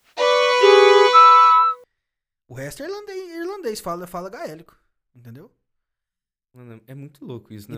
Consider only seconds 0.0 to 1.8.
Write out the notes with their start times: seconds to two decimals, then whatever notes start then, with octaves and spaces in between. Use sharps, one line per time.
0.19 B4 D5 C#6
0.61 G4 G#4
1.13 B5 E6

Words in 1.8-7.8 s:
O resto é irlandês, irlandês fala, fala gaélico, entendeu? Mano, é muito louco isso, né?